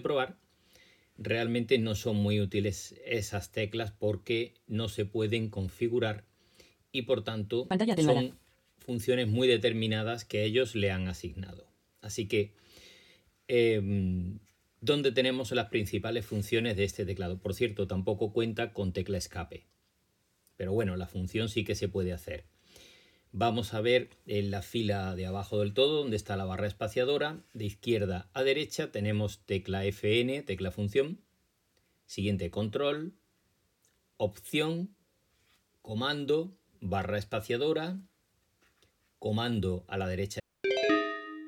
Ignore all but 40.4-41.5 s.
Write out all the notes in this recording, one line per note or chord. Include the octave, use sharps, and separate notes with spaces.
G4
C5
E5
G#4
D#4